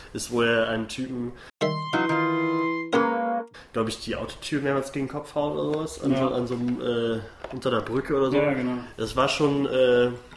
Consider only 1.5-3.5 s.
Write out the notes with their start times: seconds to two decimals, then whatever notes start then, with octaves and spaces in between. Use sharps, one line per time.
1.61 D#3 G3 E5 C6
1.93 E3 F#3 D#4 F#4 F5
2.09 D#3 F4
2.93 G#3 A#3 C#4 G4 A#4 B4